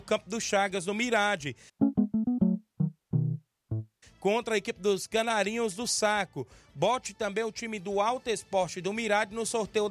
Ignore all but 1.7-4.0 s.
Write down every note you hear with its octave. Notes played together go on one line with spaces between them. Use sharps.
A3 C#4
G#3 B3
A3
B3
F#3 A3
D#3 F#3
B2 D#3
A2